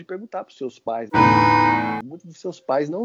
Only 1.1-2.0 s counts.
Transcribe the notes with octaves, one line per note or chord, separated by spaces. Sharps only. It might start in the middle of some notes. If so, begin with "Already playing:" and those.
E2 A2 D3 D#4 B4